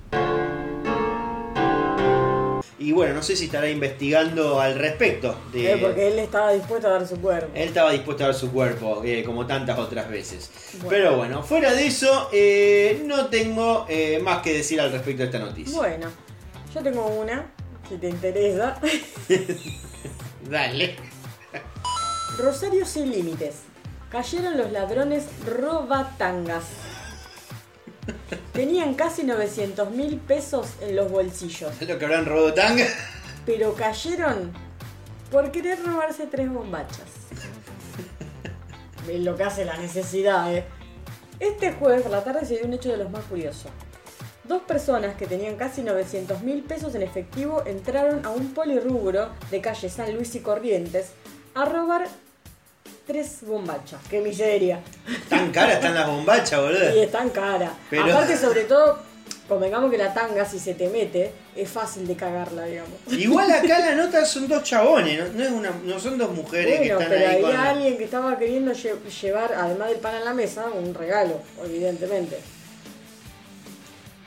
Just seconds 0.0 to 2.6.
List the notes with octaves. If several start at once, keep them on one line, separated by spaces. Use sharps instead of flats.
D3 F3 C#4
A#3 C#4 A4
D3 E3 G3 C4
G2 C3 C4 F4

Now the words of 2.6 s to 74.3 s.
Y bueno, no sé si estará investigando al respecto. De, eh, porque él estaba dispuesto a dar su cuerpo. Él estaba dispuesto a dar su cuerpo, eh, como tantas otras veces. Bueno. Pero bueno, fuera de eso, eh, no tengo más que decir al respecto de esta noticia. Bueno, yo tengo una, si te interesa. Dale. Rosario sin límites. Cayeron los ladrones robatangas. Tenían casi 900 mil pesos en los bolsillos, Lo que habrán robado pero cayeron por querer robarse tres bombachas. Es lo que hace la necesidad, ¿eh? Este jueves por la tarde se dio un hecho de los más curiosos. Dos personas que tenían casi 900 mil pesos en efectivo entraron a un polirrubro de calle San Luis y Corrientes a robar tres bombachas. ¡Qué miseria! Tan caras están las bombachas, Y boludo. están cara. Pero- Aparte, sobre todo, convengamos que la tanga, si se te mete, es fácil de cagarla, digamos. Igual acá la nota son dos chabones, no, no es una, no son dos mujeres que Bueno, están pero ahí había con. alguien que estaba queriendo lle- llevar, además del pan en la mesa, un regalo, evidentemente.